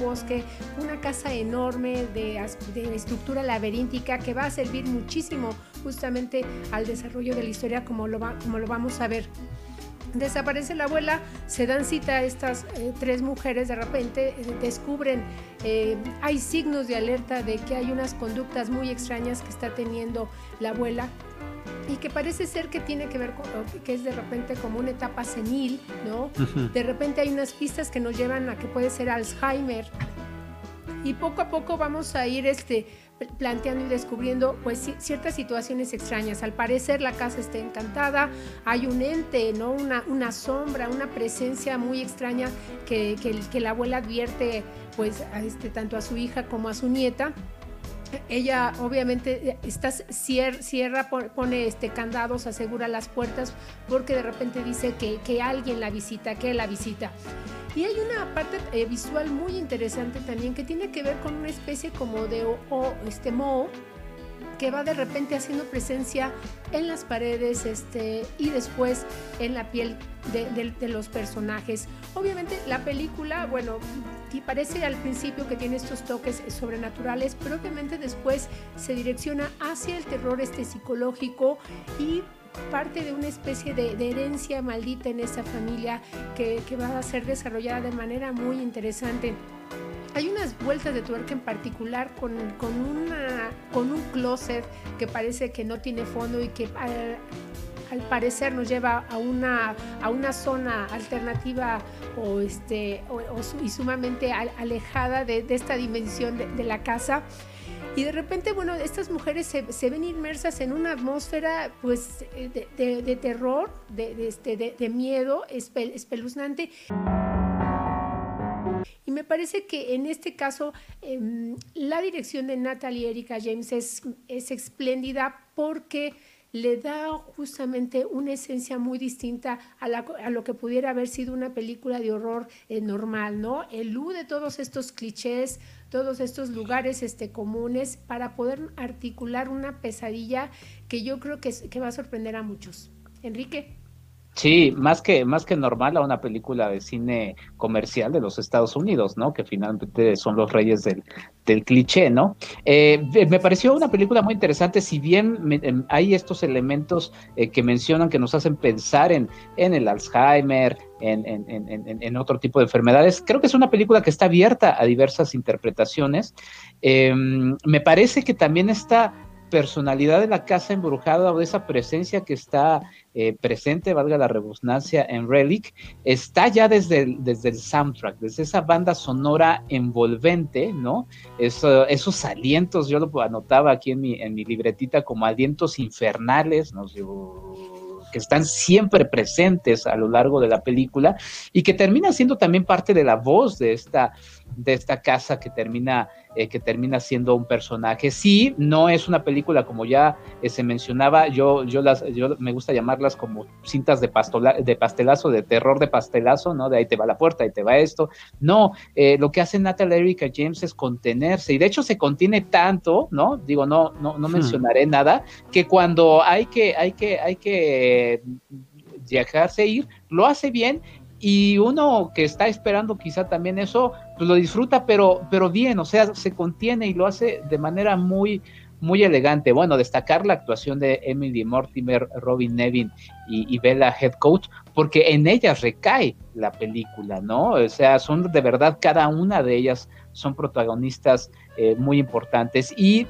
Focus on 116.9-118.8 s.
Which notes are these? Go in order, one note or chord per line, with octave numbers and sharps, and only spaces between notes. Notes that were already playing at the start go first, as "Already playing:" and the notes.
Already playing: F#2 G#3
F#1
F#1
G#1
G#1
G#1
G#2
F#3